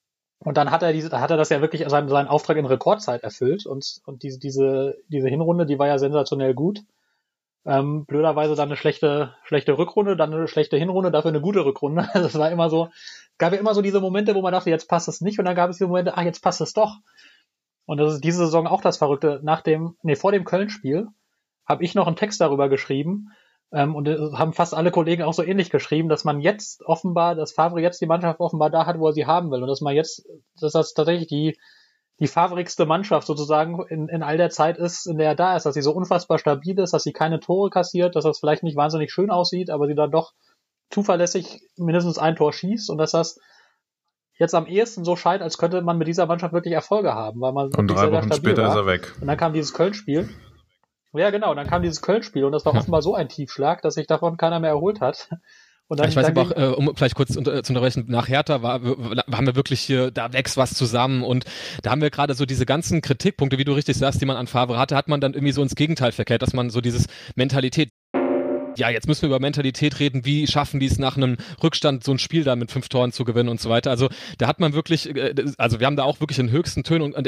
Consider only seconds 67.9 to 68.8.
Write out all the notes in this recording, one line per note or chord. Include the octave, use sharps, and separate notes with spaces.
C4 C#4 F4 F#4 A#4 D5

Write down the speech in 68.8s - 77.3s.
ja, jetzt müssen wir über Mentalität reden, wie schaffen die es nach einem Rückstand so ein Spiel da mit fünf Toren zu gewinnen und so weiter. Also da hat man wirklich, äh, also wir haben da auch wirklich in höchsten Tönen und